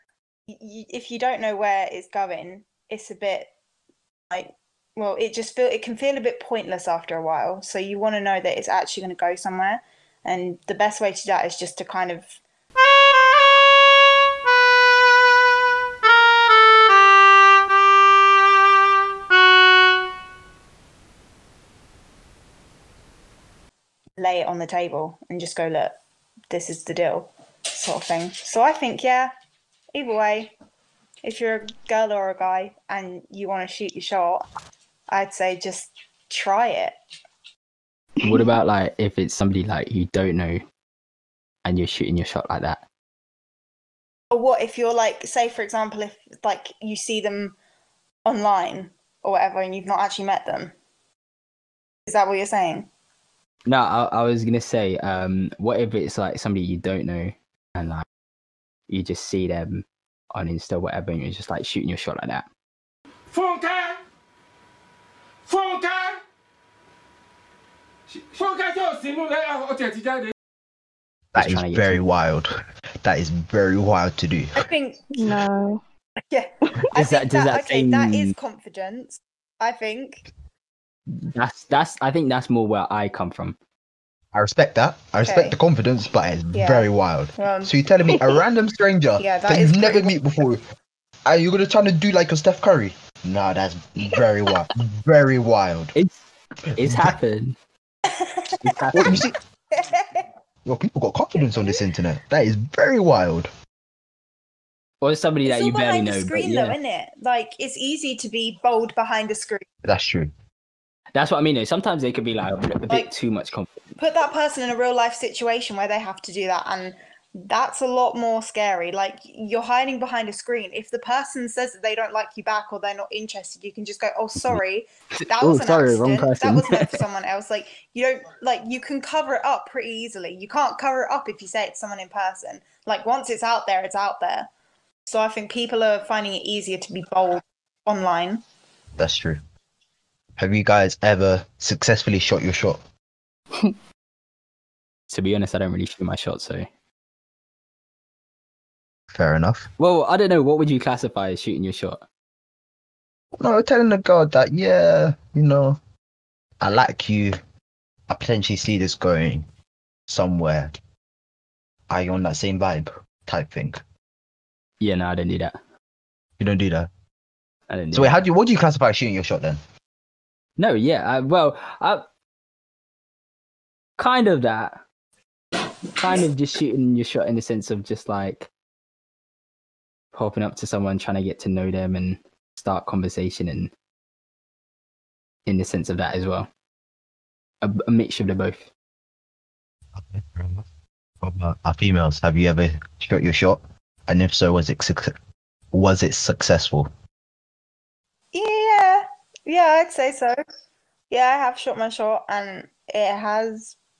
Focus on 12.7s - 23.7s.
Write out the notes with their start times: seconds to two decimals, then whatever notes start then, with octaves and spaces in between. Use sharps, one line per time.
12.77 C5
12.85 C#5
13.13 C5
13.33 D5
13.39 C#5
14.47 B4
16.03 A4
16.08 A#4
16.49 A4
16.89 G4
17.70 G4
19.31 F#4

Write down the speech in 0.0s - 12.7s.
y- if you don't know where it's going, it's a bit like well, it just feel it can feel a bit pointless after a while. So you want to know that it's actually going to go somewhere, and the best way to do that is just to kind of